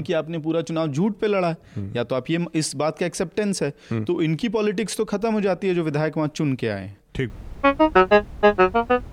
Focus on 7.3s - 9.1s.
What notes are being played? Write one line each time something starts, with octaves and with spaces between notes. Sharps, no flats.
C#4
D#4
F#3
G#3
G#3
F#3
A#3
B3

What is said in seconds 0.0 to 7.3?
कि आपने पूरा चुनाव झूठ पे लड़ा है। या तो आप ये इस बात का एक्सेप्टेंस है। तो इनकी पॉलिटिक्स तो खत्म हो जाती है जो विधायक वहाँ चुन के आए। ठीक